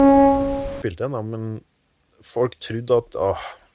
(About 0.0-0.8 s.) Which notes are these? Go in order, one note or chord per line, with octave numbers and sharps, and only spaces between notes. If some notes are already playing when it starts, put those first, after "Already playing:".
Already playing: C#4